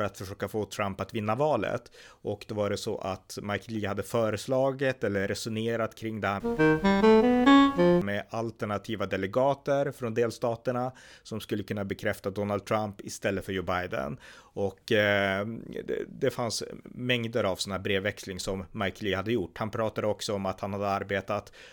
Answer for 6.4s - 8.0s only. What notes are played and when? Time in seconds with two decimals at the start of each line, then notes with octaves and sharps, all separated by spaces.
6.44 A#3
6.58 D#3
6.84 G3
7.02 A3
7.22 B3
7.46 C#4
7.78 F3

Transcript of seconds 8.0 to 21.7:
med alternativa delegater från delstaterna som skulle kunna bekräfta Donald Trump istället för Joe Biden. Och det fanns mängder av sådana brevväxling som Mike Lee hade gjort. Han pratade också om att han hade arbetat